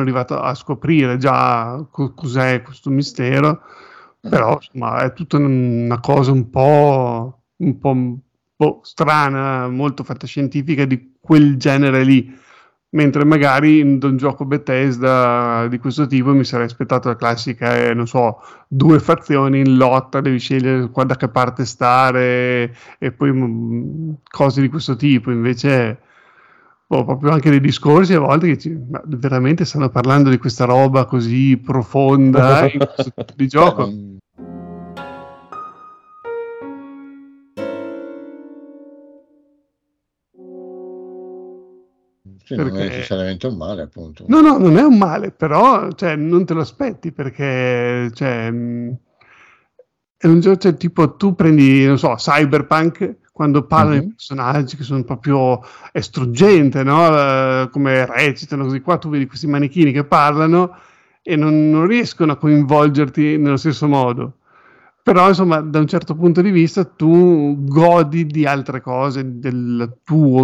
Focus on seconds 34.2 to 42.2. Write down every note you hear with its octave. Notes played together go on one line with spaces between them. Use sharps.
E2 B2 F3 G#3 C4
C3 B3 C#4
D#6
A#4
C#4
C#4 D4 E4 A#4 C5
F#3 C4 F#4